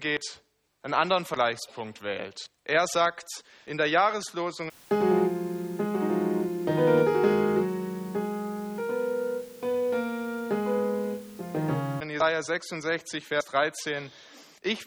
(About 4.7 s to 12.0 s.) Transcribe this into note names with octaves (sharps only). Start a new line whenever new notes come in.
G#3 G#4
F#3 F#4
F3 F4
G#3 G#4
F#3 F#4
D#4
F3 F4
D#3 D#4
B3 B4
A#3 A#4
A#4
G#4
F#4
G#3 G#4
F#3 F#4
G#3 G#4
A#4
B3 B4
B3 B4
A#3 A#4
G#3 G#4
B3 B4
F3 F4
D#3 D#4
C#3 C#4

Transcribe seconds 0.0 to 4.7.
geht, einen anderen Vergleichspunkt wählt. Er sagt in der Jahreslosung